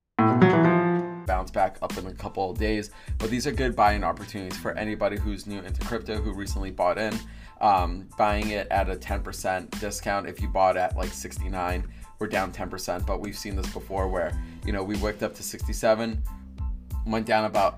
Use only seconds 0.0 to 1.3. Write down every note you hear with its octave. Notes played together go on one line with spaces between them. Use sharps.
A2
B2
F#3
E3
F3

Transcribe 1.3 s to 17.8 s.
bounce back up in a couple of days, but these are good buying opportunities for anybody who's new into crypto who recently bought in. Um, buying it at a 10% discount if you bought at like 69 we're down 10%, but we've seen this before where, you know, we wicked up to 67, went down about